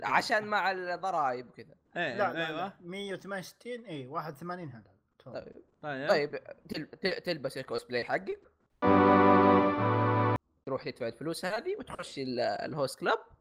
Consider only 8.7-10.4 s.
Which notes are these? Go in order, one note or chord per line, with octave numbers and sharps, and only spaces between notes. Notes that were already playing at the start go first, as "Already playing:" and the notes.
G2 F#3 B3 D4
A2 F#3 B3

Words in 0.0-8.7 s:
آه، عشان مع الضرائب وكذا. إيه لا لا, أيوه. لا 168 اي 81 هذا. تفضل. طيب. طيب. طيب تل- ت- تلبس الكوسبلاي حقك